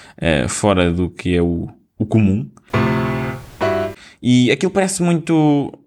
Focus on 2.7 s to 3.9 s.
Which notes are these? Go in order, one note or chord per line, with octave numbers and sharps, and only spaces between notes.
D2 A2 C3 F3
G2 E4 F#4